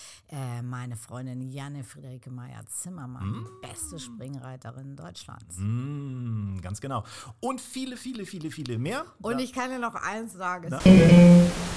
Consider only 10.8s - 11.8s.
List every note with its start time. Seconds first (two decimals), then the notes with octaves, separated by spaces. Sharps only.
10.86 F#3
10.97 E3
11.09 F3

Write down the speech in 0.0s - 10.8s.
Äh, meine Freundin Janne Friederike Meyer-Zimmermann, Mm. beste Springreiterin Deutschlands. Hm, ganz genau. Und viele, viele, viele, viele mehr. Und ich kann dir noch eins sagen, Na?